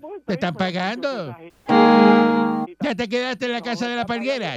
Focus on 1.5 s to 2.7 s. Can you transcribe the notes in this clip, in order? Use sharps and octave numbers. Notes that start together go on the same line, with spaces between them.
D#3 G#3 A#3 G#4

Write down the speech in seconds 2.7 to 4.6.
¿Ya te quedaste en la casa de la palguera?